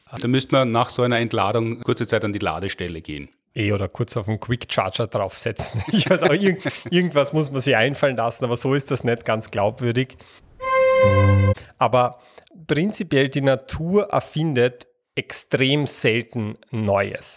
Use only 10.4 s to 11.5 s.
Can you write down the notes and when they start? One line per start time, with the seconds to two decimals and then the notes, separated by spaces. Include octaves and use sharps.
10.64 C5
11.00 G2